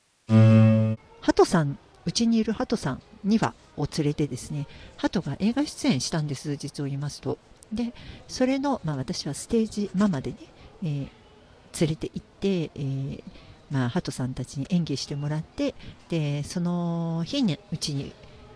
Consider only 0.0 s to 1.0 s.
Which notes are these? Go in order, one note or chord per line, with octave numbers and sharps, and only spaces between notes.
A2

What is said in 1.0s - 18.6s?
ハトさん、うちにいるハトさん2羽を連れてですね、ハトが映画出演したんです、実を言いますと。で、それの、まあ私はステージママでね、えー、連れて行って、えー、まあ、ハトさんたちに演技してもらって、で、その日にうちに